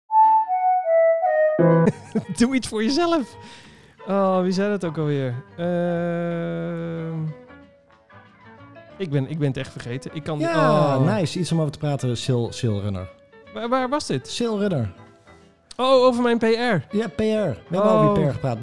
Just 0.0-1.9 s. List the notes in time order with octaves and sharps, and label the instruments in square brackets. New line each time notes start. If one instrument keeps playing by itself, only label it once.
[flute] A5
F#5
E5
F#5
D#5
[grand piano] E3 [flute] C5